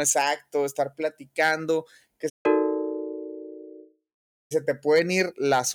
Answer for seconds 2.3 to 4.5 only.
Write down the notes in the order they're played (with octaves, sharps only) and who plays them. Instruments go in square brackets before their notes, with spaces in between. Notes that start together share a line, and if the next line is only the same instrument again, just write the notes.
[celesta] D#4 F#4 A4 A#4 D5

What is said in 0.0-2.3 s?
exacto, estar platicando, que